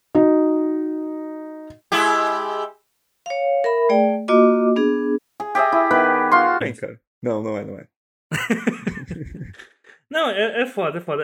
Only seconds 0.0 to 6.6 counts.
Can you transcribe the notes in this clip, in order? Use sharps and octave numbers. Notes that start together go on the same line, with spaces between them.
D#4 F#4 D#5
G#3 E4 G4
C#5 F5
A#4 E5 B5
A3 G#4 D5 G5
A#3 F4 F#4 D#5 D6
B3 D4 G#4
G#4
G4 G#4 D#5 E5
E4
D#3 B3 B4
F4 F#4 C6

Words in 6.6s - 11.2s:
cara. Não, não é, não é. Não, é, é foda, é foda.